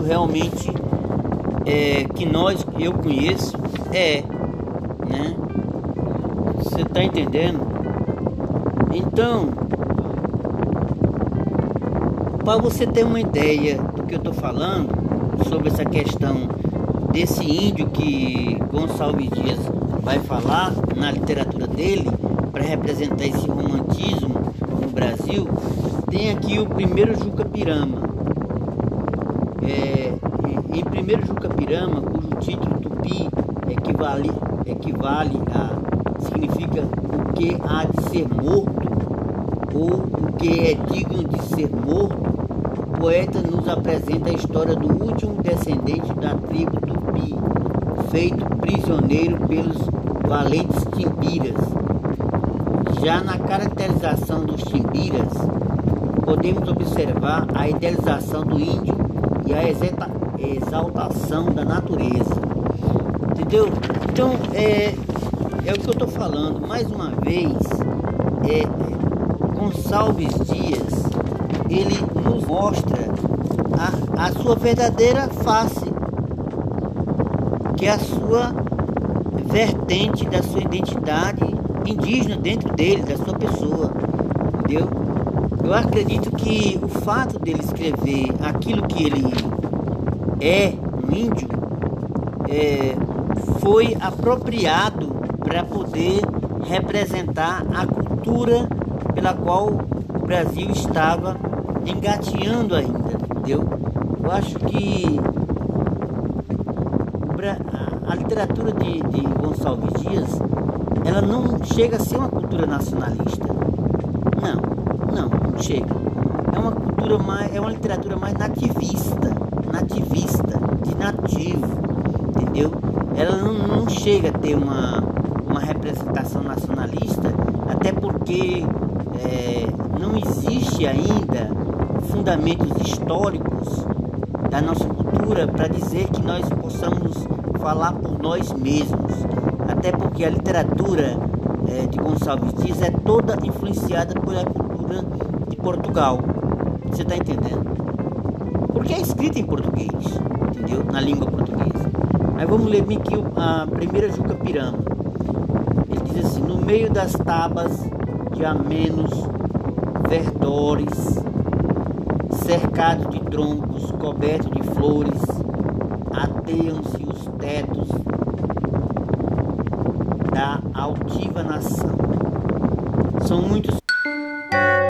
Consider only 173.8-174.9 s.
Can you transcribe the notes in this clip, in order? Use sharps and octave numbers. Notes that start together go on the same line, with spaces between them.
F#6
D4 C7
G2 F#4 C5 C#5 G5 B6